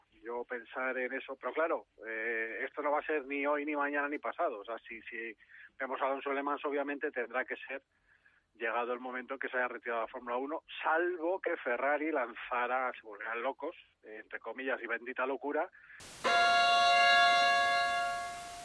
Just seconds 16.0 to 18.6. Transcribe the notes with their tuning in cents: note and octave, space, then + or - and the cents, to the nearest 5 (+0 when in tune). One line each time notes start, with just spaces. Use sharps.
C#5 +0 F5 +0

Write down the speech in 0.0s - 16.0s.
yo pensar en eso, pero claro, eh, esto no va a ser ni hoy, ni mañana, ni pasado. O sea, si, si vemos a Alonso Le Mans, obviamente tendrá que ser llegado el momento en que se haya retirado la Fórmula 1, salvo que Ferrari lanzara, se volvieran locos, eh, entre comillas, y bendita locura,